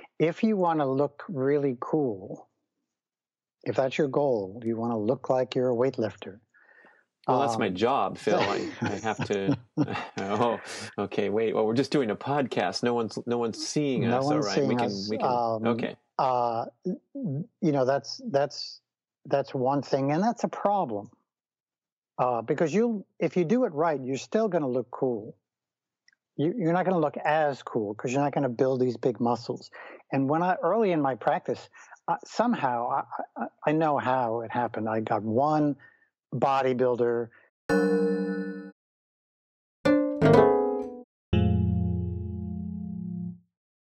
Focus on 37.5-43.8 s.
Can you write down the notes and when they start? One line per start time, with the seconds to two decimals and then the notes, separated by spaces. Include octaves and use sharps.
37.69 F#3 G3 D4 A#4 F#6 A6
39.85 D4 C5
40.22 G#1 A2 C3 A#3
40.33 A3 B3 C4 G#4
41.33 F2 A2 F3 G#3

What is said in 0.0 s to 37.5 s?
If you want to look really cool, if that's your goal, you want to look like you're a weightlifter. Well, that's um, my job, Phil. I, I have to. oh, okay. Wait. Well, we're just doing a podcast. No one's no one's seeing no us. One's All right. Seeing we can. Us. We can. Um, okay. Uh, you know that's that's that's one thing, and that's a problem. Uh, because you, if you do it right, you're still going to look cool you, are not going to look as cool because you're not going to build these big muscles. And when I early in my practice, uh, somehow I, I, I, know how it happened. I got one bodybuilder.